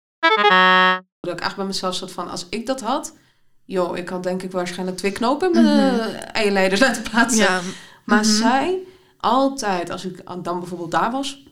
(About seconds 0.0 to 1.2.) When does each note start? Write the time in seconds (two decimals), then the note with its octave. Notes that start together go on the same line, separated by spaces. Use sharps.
0.24 E4
0.30 A4
0.37 G#3
0.43 G#4
0.50 F#3